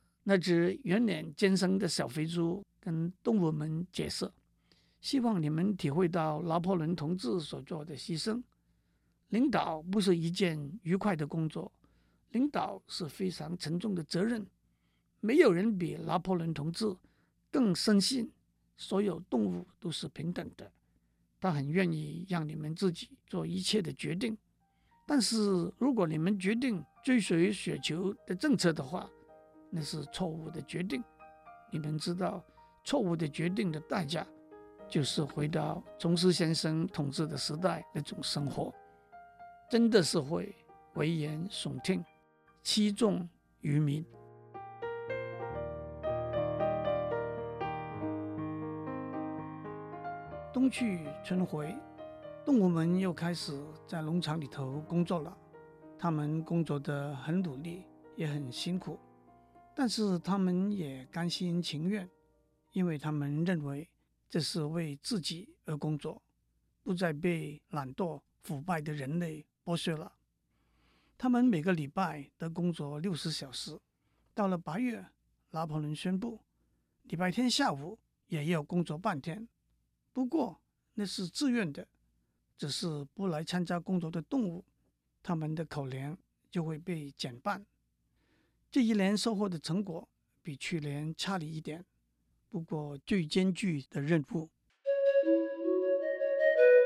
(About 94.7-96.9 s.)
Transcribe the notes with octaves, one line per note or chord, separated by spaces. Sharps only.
C#5
C#5
E4
F#4
C#5
D#5
C#5
D#5
B4